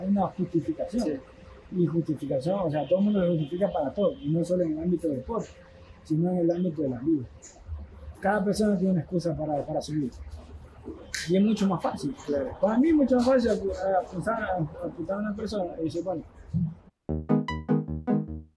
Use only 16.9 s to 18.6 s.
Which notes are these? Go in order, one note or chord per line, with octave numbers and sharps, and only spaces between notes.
D#2
D#3 G#3 B3
D#2 B5
D#3 G#3 B3
D#2
D#3 G#3 B3
D#2